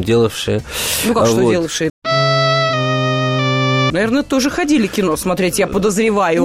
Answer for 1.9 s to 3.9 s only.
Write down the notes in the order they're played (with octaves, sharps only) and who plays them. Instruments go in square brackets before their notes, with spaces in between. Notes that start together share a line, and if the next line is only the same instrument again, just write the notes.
[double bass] C#3 [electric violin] E5
[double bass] C3 [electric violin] D#5
[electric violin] D5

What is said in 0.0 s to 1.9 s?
делавшие. Ну, как вот. что делавшие?